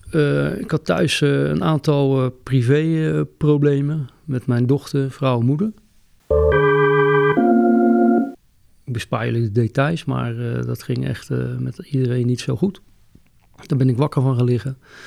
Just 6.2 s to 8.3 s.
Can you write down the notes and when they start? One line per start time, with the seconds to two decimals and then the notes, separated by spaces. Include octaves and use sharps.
6.30 D#2 A4 C5 D5
6.52 D3 G#4 B5 D6 G6
7.37 A#3 C4 C#4 F4 F5